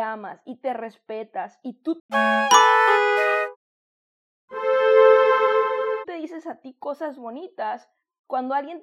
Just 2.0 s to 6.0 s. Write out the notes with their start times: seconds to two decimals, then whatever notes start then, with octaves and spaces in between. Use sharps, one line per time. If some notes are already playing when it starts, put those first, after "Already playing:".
2.12 A3 C#5 G#5
2.51 A4 B4 B5 D6
2.87 G#4
3.17 D#5
4.53 A4 C5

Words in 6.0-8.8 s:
te dices a ti cosas bonitas, cuando alguien